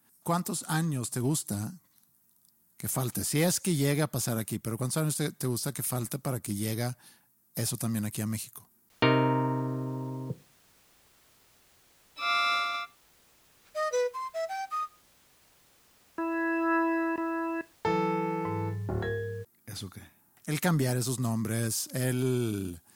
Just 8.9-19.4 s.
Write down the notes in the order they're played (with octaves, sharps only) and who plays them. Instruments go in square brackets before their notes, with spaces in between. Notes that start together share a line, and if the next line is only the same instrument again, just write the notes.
[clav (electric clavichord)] C3 D#4 A#4
[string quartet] F5 D6 E6
[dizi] D#5
B4
C6
E5
G5
D#6
[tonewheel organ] E4
E4
[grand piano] E3 A4 [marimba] F#3
[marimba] G#2
[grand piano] D1
[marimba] A#4 [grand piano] G#6